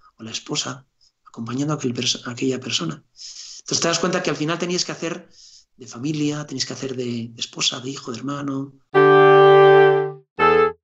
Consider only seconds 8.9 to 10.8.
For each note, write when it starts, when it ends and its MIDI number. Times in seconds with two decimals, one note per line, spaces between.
8.94 10.15 50
8.94 10.15 67
10.39 10.65 40
10.39 10.65 68
10.39 10.65 69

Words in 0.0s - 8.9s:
o la esposa acompañando a, aquella persona. Entonces te das cuenta que al final tenías que hacer de familia, tenías que hacer de, esposa, de hijo, de hermano,